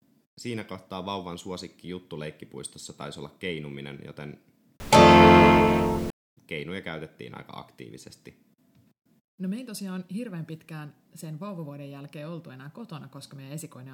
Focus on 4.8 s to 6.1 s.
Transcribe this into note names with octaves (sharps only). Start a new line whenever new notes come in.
F2 D#3 A3 D#4 A4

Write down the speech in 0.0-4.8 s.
Siinä kohtaa vauvan suosikki juttu leikkipuistossa taisi olla keinuminen, joten